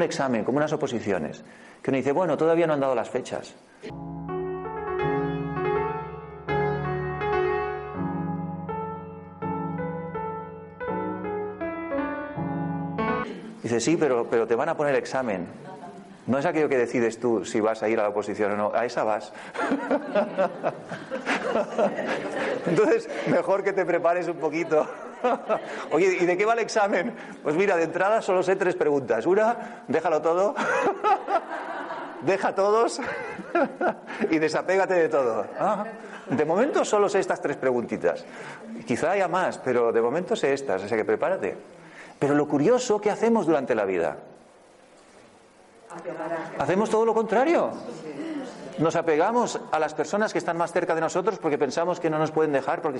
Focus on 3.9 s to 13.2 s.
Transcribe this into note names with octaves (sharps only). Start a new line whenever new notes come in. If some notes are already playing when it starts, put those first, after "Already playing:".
Already playing: C#2 C#3 E3
F#4
A4
G#4
F#4
D2 C#3 E3 G#4
F#4
G#4
A4
D2 D3 F#3 G#4
F#4
G#4
F#4
G#4
F#2 E3
A4
F#2 E3 A4
B4
A4
B4
G#2 F#3 A4
G#4
E4
C#4
D4
F#2 C#3 E3
A3
B3